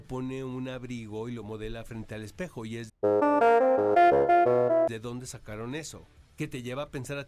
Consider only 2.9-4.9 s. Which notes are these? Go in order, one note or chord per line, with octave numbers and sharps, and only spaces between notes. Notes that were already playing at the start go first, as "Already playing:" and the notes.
G#2
D4
A#3
C4
G#2
F4
C#2
F4
B2
E4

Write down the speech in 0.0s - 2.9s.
pone un abrigo y lo modela frente al espejo y es